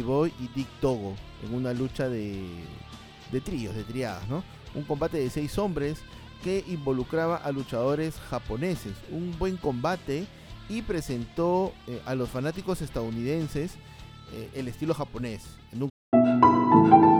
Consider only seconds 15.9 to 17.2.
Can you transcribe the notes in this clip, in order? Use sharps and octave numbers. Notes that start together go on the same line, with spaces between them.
B2 E5
B5
A2 E3 A5
G5
A5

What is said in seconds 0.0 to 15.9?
Boy y Dick Togo en una lucha de, de tríos, de triadas, ¿no? Un combate de seis hombres que involucraba a luchadores japoneses. Un buen combate y presentó eh, a los fanáticos estadounidenses eh, el estilo japonés en un